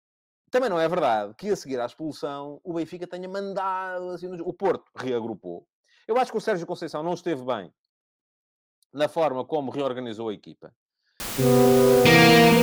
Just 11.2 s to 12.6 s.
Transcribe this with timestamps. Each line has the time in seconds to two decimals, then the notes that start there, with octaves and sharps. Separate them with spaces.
11.39 C3 B3
12.06 E3 A#3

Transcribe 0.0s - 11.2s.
Também não é verdade que a seguir à expulsão o Benfica tenha mandado assim, o Porto reagrupou. Eu acho que o Sérgio Conceição não esteve bem na forma como reorganizou a equipa.